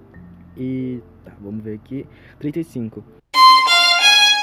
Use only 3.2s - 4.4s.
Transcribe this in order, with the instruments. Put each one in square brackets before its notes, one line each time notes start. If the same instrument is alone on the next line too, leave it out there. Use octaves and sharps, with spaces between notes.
[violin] C6
F5
G#5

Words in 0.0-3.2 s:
E tá, vamos ver aqui. 35.